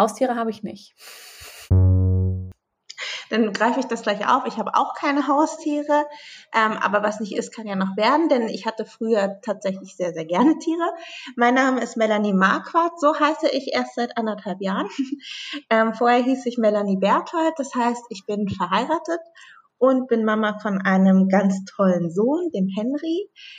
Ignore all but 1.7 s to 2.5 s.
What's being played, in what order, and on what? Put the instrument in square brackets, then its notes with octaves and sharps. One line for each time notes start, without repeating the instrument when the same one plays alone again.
[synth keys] F#2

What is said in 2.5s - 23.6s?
Dann greife ich das gleich auf. Ich habe auch keine Haustiere, ähm, aber was nicht ist, kann ja noch werden, denn ich hatte früher tatsächlich sehr, sehr gerne Tiere. Mein Name ist Melanie Marquardt, so heiße ich erst seit anderthalb Jahren. ähm, vorher hieß ich Melanie Berthold, das heißt, ich bin verheiratet und bin Mama von einem ganz tollen Sohn, dem Henry.